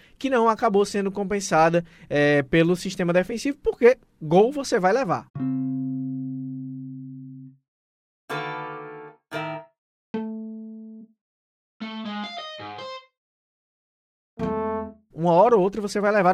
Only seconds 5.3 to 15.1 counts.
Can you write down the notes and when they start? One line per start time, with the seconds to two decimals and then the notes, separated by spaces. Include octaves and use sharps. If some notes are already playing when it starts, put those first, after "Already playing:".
5.35 C#3 C4
8.29 D3 D#3 A#3 F#4 A4 B4
9.31 A2 D#3 A#4 E5
10.14 A3
11.82 A3
12.06 G#3
12.24 F5
12.39 D#5
12.60 G#2
12.79 C5
14.39 E2 G#3 A3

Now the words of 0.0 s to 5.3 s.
que não acabou sendo compensada é, pelo sistema defensivo, porque gol você vai levar.